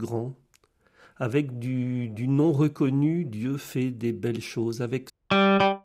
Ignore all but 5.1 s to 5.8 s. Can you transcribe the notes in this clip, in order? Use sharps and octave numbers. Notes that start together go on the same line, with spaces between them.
G3
G3